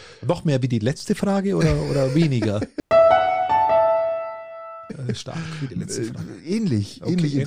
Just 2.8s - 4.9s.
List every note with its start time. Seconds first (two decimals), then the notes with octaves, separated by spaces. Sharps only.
2.91 E5
3.11 F#5
3.49 A5
3.69 E5